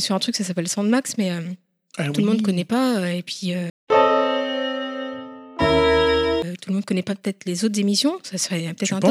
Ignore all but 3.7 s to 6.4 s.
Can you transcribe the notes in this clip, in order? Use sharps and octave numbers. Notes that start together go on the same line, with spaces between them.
C4 A4 C5 C#5 D#5 A5
D#2 C#4 E4 A#4 B5